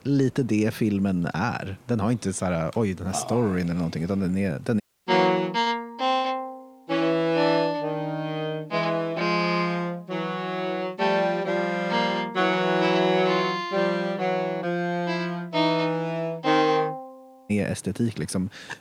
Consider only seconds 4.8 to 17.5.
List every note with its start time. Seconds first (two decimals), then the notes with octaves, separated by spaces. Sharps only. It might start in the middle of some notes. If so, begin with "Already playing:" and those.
5.08 E3 F#3 A#3
5.54 A#3
5.99 C4
6.90 E3 C#4
7.36 D4
7.80 D#3
8.71 E3 G#3
9.17 F3 G#3
10.08 E3 F#3
10.99 F3 G3 A3
11.44 F3 G3
11.91 A#3
12.35 E3 F#3
12.82 E4
13.26 F4
13.72 F3 G3
14.17 E3 F#3
14.63 F3
15.08 E4
15.53 E3 D#4
16.44 D#3 C4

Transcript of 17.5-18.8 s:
är estetik liksom.